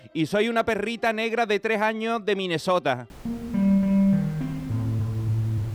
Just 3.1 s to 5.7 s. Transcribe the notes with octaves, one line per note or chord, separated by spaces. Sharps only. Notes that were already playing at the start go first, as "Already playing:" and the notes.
A#3
G3
G3
D#3
C4
A2
A2
A2
A2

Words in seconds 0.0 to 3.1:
Y soy una perrita negra de tres años de Minnesota.